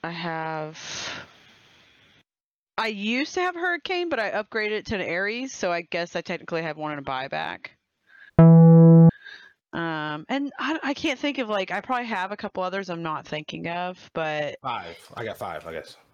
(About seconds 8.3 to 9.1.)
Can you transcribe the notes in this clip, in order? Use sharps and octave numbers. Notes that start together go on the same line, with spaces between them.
E3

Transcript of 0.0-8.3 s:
I have. I used to have Hurricane, but I upgraded it to an Ares, so I guess I technically have one in a buyback.